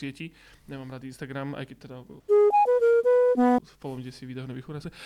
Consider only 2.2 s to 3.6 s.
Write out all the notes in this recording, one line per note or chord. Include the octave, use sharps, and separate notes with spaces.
G#4
G#5
B4
A#4
B4
B3